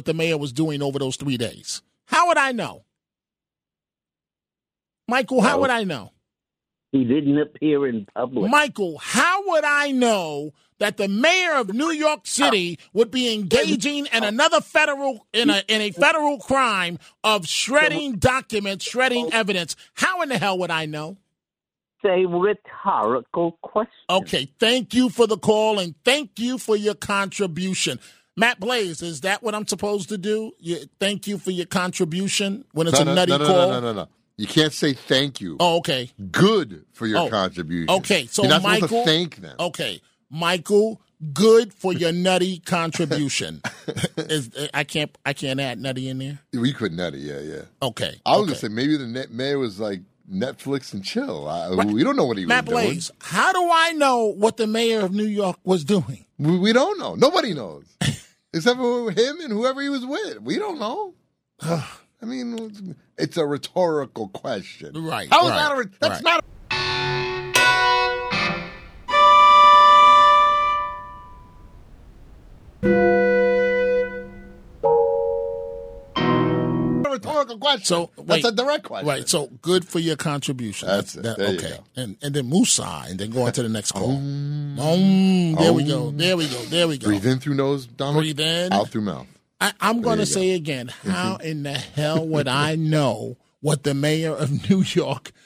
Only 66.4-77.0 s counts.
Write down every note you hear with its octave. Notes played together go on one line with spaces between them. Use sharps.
F#4 A5
F#4 B4
F3 G3
D5 B5
G3 F4 B4
A#4 C#5 G#5 A#5
B1 B2 E3 D#4 C6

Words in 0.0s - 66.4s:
the mayor was doing over those three days? How would I know, Michael? How would I know? He didn't appear in public. Michael, how would I know that the mayor of New York City would be engaging in another federal in a in a federal crime of shredding documents, shredding evidence? How in the hell would I know? It's a rhetorical question. Okay, thank you for the call and thank you for your contribution. Matt Blaze, is that what I'm supposed to do? You, thank you for your contribution when it's no, a no, nutty no, no, call. No, no, no, no. You can't say thank you. Oh, okay. Good for your Oh, contribution. Okay, so You're not Michael, supposed to thank them. Okay, Michael, good for your nutty contribution. Is, I can't I can't add nutty in there. We could nutty, yeah, yeah. Okay, I was okay. gonna say maybe the net mayor was like Netflix and chill. I, We don't know what he Matt was doing. Blaze, how do I know what the mayor of New York was doing? We, we don't know. Nobody knows, except for him and whoever he was with. We don't know. I mean, it's a rhetorical question. Right. How is right, that a, that's right. not